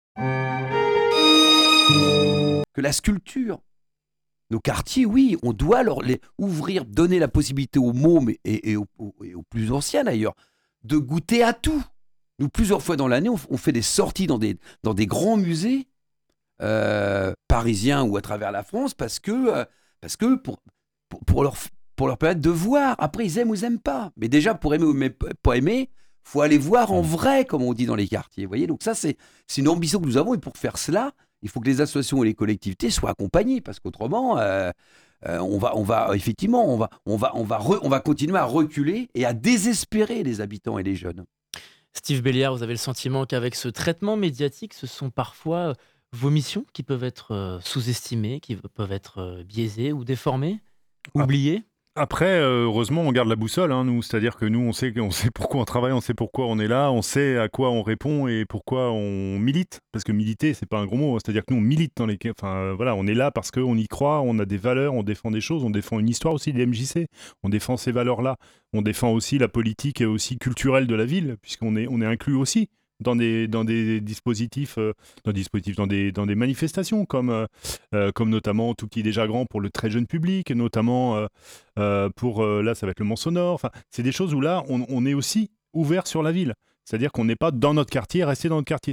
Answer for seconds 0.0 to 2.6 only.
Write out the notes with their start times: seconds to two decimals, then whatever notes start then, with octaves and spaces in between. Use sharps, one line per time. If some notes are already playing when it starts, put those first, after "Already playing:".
0.18 C3 G5
0.68 G#4 A#4
1.14 D#4 D#6
1.89 G2 D3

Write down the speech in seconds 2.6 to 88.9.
que la sculpture nos quartiers, oui, on doit leur les ouvrir, donner la possibilité aux mômes et, aux, plus anciens d'ailleurs de goûter à tout. Nous, plusieurs fois dans l'année, on, fait des sorties dans des, dans des grands musées euh, parisiens ou à travers la France parce que, euh, parce que pour, pour, leur, pour leur permettre de voir. Après, ils aiment ou ils n'aiment pas. Mais déjà, pour aimer ou pas aimer, faut aller voir en vrai, comme on dit dans les quartiers. Vous voyez Donc ça, c'est une ambition que nous avons. Et pour faire cela, il faut que les associations et les collectivités soient accompagnées parce qu'autrement, euh, euh, on va, on va effectivement, on va, on va, on va, on va continuer à reculer et à désespérer les habitants et les jeunes. Steve Béliard, vous avez le sentiment qu'avec ce traitement médiatique, ce sont parfois euh, vos missions qui peuvent être sous-estimées, qui peuvent être biaisées ou déformées, ah. oubliées? Après, euh, heureusement, on garde la boussole, hein, nous. C'est-à-dire que nous, on sait, on sait pourquoi on travaille, on sait pourquoi on est là, on sait à quoi on répond et pourquoi on milite. Parce que militer, c'est pas un gros mot. Hein. C'est-à-dire que nous, on milite dans les. Enfin, voilà, on est là parce qu'on y croit, on a des valeurs, on défend des choses, on défend une histoire aussi des MJC. On défend ces valeurs-là. On défend aussi la politique et aussi culturelle de la ville, puisqu'on est, on est inclus aussi dans des, dans des dispositifs, euh, dans des dispositifs, dans des, dans des manifestations, comme, euh, euh, comme notamment Tout petit déjà grand pour le très jeune public, notamment pour, là, ça va être le Mont Sonore. Enfin, c'est des choses où là, on, on est aussi ouvert sur la ville. C'est-à-dire qu'on n'est pas dans notre quartier, resté dans notre quartier.